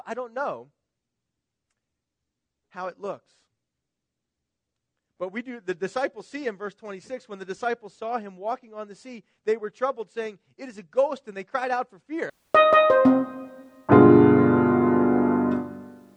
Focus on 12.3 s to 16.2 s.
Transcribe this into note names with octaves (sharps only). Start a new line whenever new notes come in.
D#5
D#5
C5
C4
G2 B2 D3 G#3 F4 F#4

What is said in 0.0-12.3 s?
I don't know how it looks. But we do, the disciples see him, verse 26. When the disciples saw him walking on the sea, they were troubled, saying, It is a ghost, and they cried out for fear.